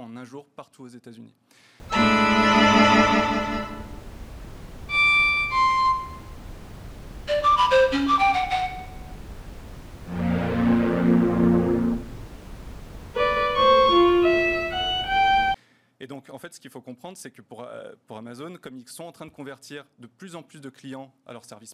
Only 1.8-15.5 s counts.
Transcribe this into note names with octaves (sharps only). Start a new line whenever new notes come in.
A2 G#3 D4 A5 B5 E6
D6
C6
D5
D6
B5
C5
C#4
D6
G5
F#5
F#5
F2 A#2
B4 D5
C5 C#6
F4
E5
F#5
G5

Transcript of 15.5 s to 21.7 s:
Et donc, en fait, ce qu'il faut comprendre, c'est que pour, euh, pour Amazon, comme ils sont en train de convertir de plus en plus de clients à leur service